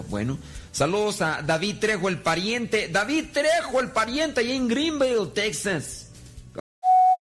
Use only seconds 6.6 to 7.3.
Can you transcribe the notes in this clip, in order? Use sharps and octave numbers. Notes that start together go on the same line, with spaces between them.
F#5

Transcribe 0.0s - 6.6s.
Bueno, saludos a David Trejo, el pariente. David Trejo, el pariente, allá en Greenville, Texas. Qué